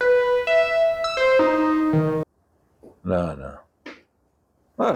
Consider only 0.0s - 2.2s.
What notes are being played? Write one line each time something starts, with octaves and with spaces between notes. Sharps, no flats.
B4
E5
E6
C5
D#4
D#3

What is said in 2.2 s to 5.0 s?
לא, לא. מה